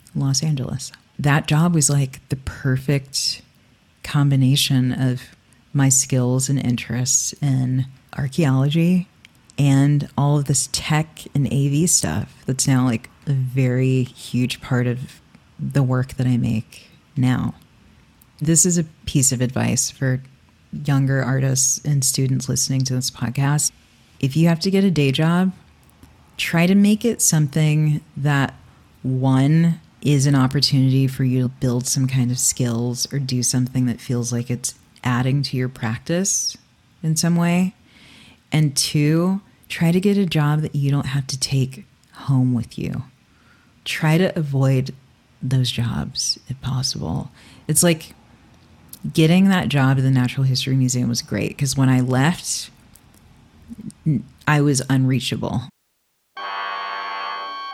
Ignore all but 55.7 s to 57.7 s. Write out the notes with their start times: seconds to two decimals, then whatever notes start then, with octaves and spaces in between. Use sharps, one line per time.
56.37 A#1 G2 G3 G5 C#6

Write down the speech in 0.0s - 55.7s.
Los Angeles. That job was like the perfect combination of my skills and interests in archaeology and all of this tech and AV stuff that's now like a very huge part of the work that I make now. This is a piece of advice for younger artists and students listening to this podcast. If you have to get a day job, try to make it something that one is an opportunity for you to build some kind of skills or do something that feels like it's adding to your practice in some way. And two, try to get a job that you don't have to take home with you. Try to avoid those jobs if possible. It's like getting that job at the Natural History Museum was great because when I left, I was unreachable.